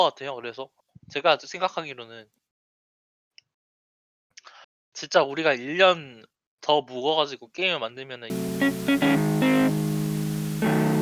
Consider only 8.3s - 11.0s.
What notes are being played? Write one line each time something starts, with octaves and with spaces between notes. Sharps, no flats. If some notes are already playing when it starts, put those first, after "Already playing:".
Already playing: C3 F#3 A3
C#4
C#4
D#3 G#3 C#4
C4
D#3 F#3 A3